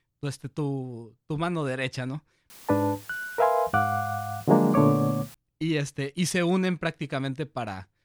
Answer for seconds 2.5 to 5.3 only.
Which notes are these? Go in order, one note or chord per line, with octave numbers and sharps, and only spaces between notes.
G#2 D4 B4 A5
F#6
A#4 B4 E5 F5 G#5 C6
G#2 F5 F#5 D6 F#6
D3 F3 F#3 G#3 A#3 D4
A#2 D3 A3 B3 C#5 D6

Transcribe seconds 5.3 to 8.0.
Y este, y se unen prácticamente para